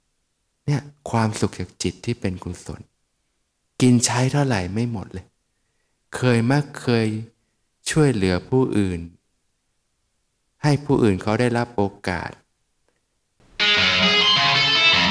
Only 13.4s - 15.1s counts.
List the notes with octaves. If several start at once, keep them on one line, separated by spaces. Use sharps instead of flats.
G#3
F#2
G#4
C6
C#3
A4
E4
F2